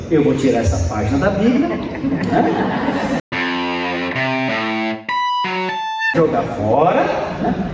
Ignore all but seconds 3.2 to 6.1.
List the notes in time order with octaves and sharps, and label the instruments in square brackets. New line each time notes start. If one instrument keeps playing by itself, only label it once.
[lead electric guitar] F2
C3
A2
B5
F#3
A5